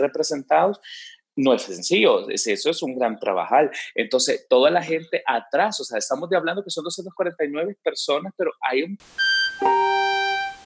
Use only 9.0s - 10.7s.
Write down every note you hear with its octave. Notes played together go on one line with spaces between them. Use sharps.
G6
G4 G5 A#5